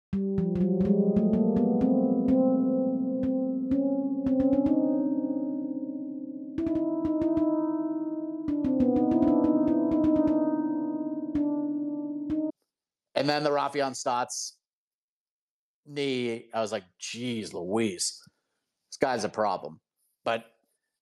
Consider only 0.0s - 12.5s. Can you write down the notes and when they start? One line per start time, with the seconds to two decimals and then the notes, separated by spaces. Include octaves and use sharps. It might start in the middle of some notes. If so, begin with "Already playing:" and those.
0.13 G3
0.38 F3
0.55 F#3
0.61 G3
0.81 G3
0.85 G#3
1.16 A3
1.33 A#3
1.57 B3
1.81 C4
2.28 C4
3.23 C4
3.71 C#4
4.27 C4
4.40 C#4
4.53 D4
4.66 D#4
6.58 E4
6.67 D#4
6.75 E4
7.05 D#4
7.22 E4
7.37 D#4
8.48 D4
8.65 C4
8.80 B3
8.96 D#4
9.11 E4
9.22 D4
9.28 D#4
9.44 D#4
9.68 E4
9.92 D#4
10.04 D#4
10.16 D4
10.27 D#4
11.35 D4
12.30 D#4